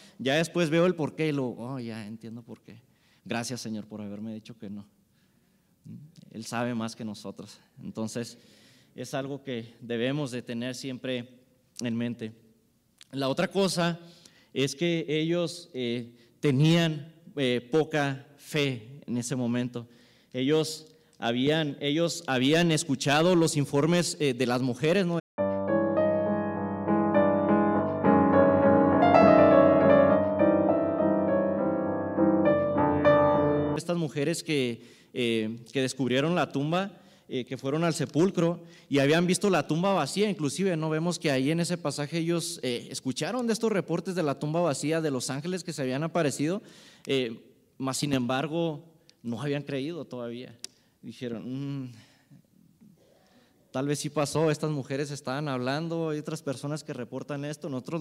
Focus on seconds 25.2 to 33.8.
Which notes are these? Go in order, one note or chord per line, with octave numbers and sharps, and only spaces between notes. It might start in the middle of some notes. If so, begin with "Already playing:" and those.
G2 D5
E3 G#3 C#5
G2 D#5
E3 G#3
G2
E3 G#3
G2 D5
E3 G#3
G1
F#2 D#3 G#3 C#4
G1 C#5
F#2 D#3 G#3 C#4
G1
F5
E5
F#2 D#3 G#3 C#4
D#5
D5
G1 C#5
F#2 D#3 G#3 C#4 C#5
D5
C#5
G2 D#5
E3 G3 C4 D#4 D5
G2 E5
E3 G3 C4 D#4 D#5
G2 C#5
E3 G3 C4 D#4
G2
E3 G3 C4 D#4
F#1 D5
F2 D3
F#1 D5
F2 D3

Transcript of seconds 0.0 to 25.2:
ya después veo el por qué y luego, oh, ya entiendo por qué. Gracias, Señor, por haberme dicho que no. Él sabe más que nosotros. Entonces, es algo que debemos de tener siempre en mente. La otra cosa es que ellos eh, tenían eh, poca fe en ese momento. Ellos habían, ellos habían escuchado los informes eh, de las mujeres, ¿no?